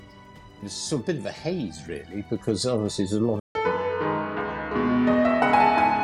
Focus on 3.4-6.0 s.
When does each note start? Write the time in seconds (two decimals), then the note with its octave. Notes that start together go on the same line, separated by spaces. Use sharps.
3.55 A4
3.65 F#2 B4
4.01 D#3 G#3
4.37 C#2
4.71 B2 G#3
5.07 E2 D#5
5.25 E5
5.42 C#3 G#3 F#5
5.53 G#5
5.60 A5
5.77 G#2 G#5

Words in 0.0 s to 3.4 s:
it was sort of a bit of a haze, really, because obviously there's a lot